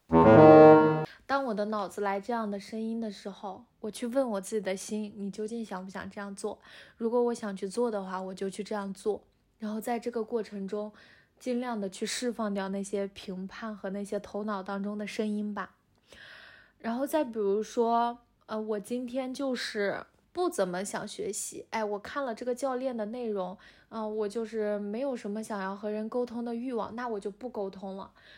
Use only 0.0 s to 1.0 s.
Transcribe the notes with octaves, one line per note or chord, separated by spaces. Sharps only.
E2
A2
D#3